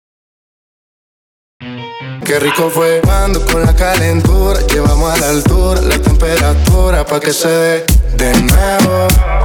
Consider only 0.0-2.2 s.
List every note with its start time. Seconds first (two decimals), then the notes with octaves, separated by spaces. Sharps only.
1.62 B2
1.78 A#4
2.01 C3